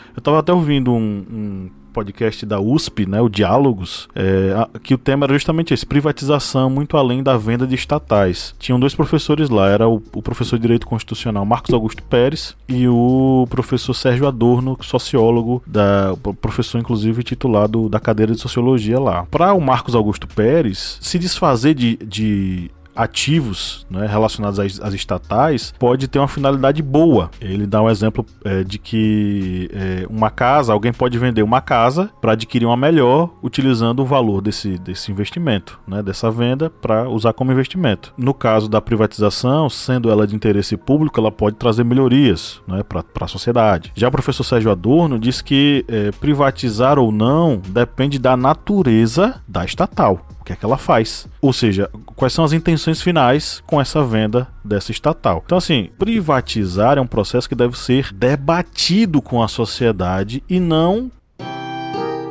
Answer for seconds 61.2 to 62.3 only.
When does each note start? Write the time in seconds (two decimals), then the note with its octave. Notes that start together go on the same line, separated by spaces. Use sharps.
61.39 C3 E3 C#4 G4 G5
61.93 G4 G#4 A#4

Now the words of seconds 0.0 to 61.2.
Eu estava até ouvindo um, um podcast da USP, né, o Diálogos, é, que o tema era justamente esse, privatização muito além da venda de estatais. Tinham dois professores lá, era o, o professor de Direito Constitucional Marcos Augusto Pérez e o professor Sérgio Adorno, sociólogo, da, professor inclusive titulado da cadeira de Sociologia lá. Para o Marcos Augusto Pérez, se desfazer de, de ativos né, relacionados às, às, estatais pode ter uma finalidade boa. Ele dá um exemplo é, de que é, uma casa, alguém pode vender uma casa para adquirir uma melhor utilizando o valor desse, desse investimento, né, dessa venda para usar como investimento. No caso da privatização, sendo ela de interesse público, ela pode trazer melhorias né, para a sociedade. Já o professor Sérgio Adorno diz que é, privatizar ou não depende da natureza da estatal o que é que ela faz. Ou seja, quais são as intenções finais com essa venda dessa estatal. Então, assim, privatizar é um processo que deve ser debatido com a sociedade e não